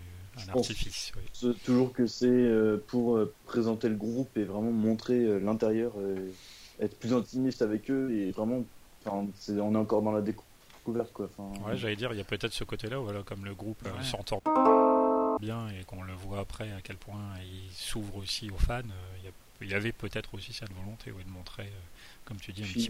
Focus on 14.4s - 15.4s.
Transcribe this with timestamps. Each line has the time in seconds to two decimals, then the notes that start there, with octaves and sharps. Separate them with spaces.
14.46 D#4
14.55 C4
14.65 A3